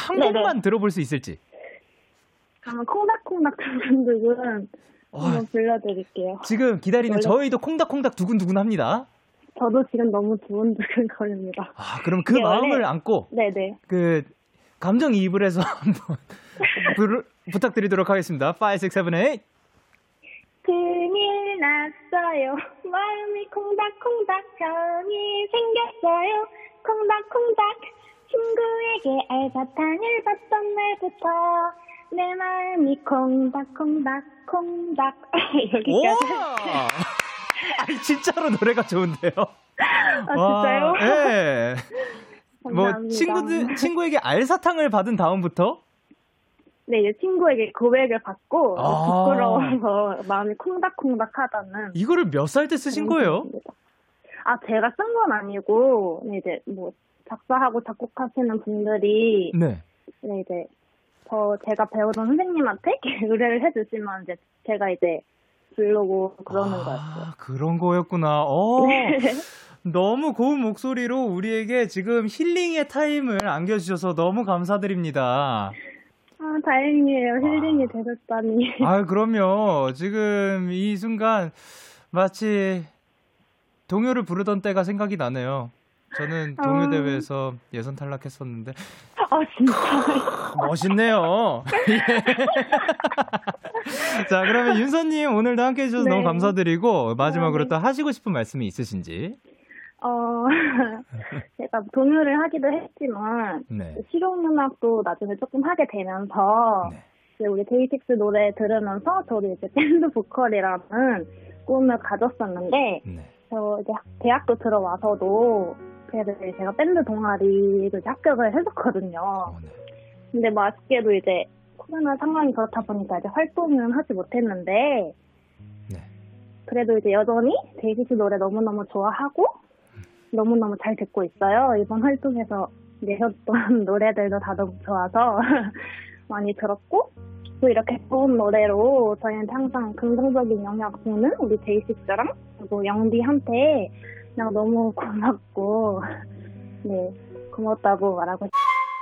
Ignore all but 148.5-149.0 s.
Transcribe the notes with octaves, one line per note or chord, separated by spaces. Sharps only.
C#6
C6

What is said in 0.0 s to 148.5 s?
한 네네. 곡만 들어볼 수 있을지. 그러면 콩닥콩닥 두근두근 한번 불러드릴게요. 지금 기다리는 저희도 콩닥콩닥 두근두근 합니다. 저도 지금 너무 두근두근 거립니다. 아, 그럼 그 이게 원래- 마음을 안고 네네. 그 감정 이입을 해서 한번 부르, 부탁드리도록 하겠습니다. 5, 6, 7, 8. 큰일 났어요. 마음이 콩닥콩닥 병이 생겼어요. 콩닥콩닥 친구에게 알사탕을 받던 날부터 내 마음이 콩닥콩닥 콩닥 여기까지. 아니, 진짜로 노래가 좋은데요? 아 진짜요? 예. 뭐. 친구들, 친구에게 알사탕을 받은 다음부터? 네, 이제 친구에게 고백을 받고 아. 부끄러워서 마음이 콩닥콩닥하다는 이거를 몇살때 쓰신 거예요? 아, 제가 쓴건 아니고, 네, 이제 뭐, 작사하고 작곡하시는 분들이, 네. 네, 이제, 저, 제가 배우던 선생님한테 의뢰를 해주시면, 이제, 제가 이제, 부르고 그러는 거였어요. 아, 그런 거였구나. 어. 네. 너무 고운 목소리로 우리에게 지금 힐링의 타임을 안겨주셔서 너무 감사드립니다. 아, 다행이에요. 힐링이 되셨다니. 아, 그럼요. 지금 이 순간 마치 동요를 부르던 때가 생각이 나네요. 저는 동요 아. 대회에서 예선 탈락했었는데 아, 진짜. 멋있네요. 예. 자, 그러면 윤서님 오늘도 함께 해주셔서 네. 너무 감사드리고 마지막으로 아, 네. 또 하시고 싶은 말씀이 있으신지. 어, 제가 동요를 하기도 했지만, 네. 실용음악도 나중에 조금 하게 되면서, 네. 이제 우리 데이식스 노래 들으면서 저도 이제 밴드 보컬이라는 꿈을 가졌었는데, 네. 저 이제 학- 대학교 들어와서도 이제 제가 밴드 동아리를 합격을 했었거든요. 어, 네. 근데 뭐 아쉽게도 이제 코로나 상황이 그렇다 보니까 이제 활동은 하지 못했는데, 네. 그래도 이제 여전히 데이식스 노래 너무너무 좋아하고, 너무너무 잘 듣고 있어요. 이번 활동에서 내셨던 노래들도 다 너무 좋아서 많이 들었고, 또 이렇게 좋은 노래로 저희한테 항상 긍정적인 영향 주는 우리 데이식스랑 그리고 영디한테 그냥 너무 고맙고, 네, 고맙다고 말하고